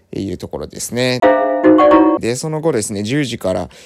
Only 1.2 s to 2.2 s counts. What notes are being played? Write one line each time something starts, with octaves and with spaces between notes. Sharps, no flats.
D4 G#4 C5 E5 F5 A#5
D#4 F#4 C5
D5 F#5 C#6
E4 F4 C#5 A#5 C#6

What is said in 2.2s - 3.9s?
で、その後ですね、10時から、